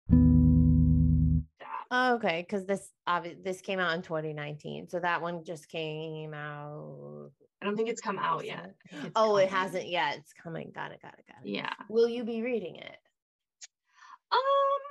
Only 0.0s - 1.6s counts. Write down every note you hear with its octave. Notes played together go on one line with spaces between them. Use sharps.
A1 D#2 D#3 B3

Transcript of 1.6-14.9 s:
that. Oh, okay, because this obvi- this came out in 2019, so that one just came out. I don't think it's come out yet. I think it's Oh, it hasn't yet. It's coming. Got it. Got it. Got it. Yeah. Will you be reading it? Um,